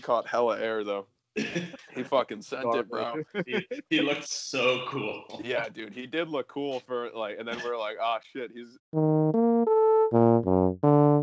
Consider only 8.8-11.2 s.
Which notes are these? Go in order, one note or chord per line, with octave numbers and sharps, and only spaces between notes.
D#3
A#3
A4
A#2
F#2
D3